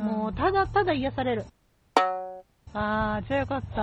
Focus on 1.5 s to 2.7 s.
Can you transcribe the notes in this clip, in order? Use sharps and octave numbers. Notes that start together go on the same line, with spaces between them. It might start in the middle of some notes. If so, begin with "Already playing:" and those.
F#3